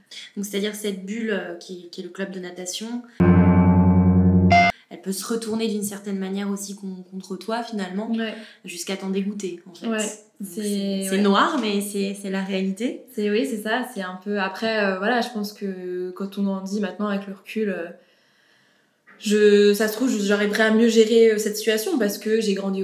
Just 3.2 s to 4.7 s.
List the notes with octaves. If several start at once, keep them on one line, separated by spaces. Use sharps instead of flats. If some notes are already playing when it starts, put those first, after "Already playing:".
Already playing: F#2 F3
F5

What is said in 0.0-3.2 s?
Donc c'est-à-dire cette bulle euh, qui, qui, est le club de natation,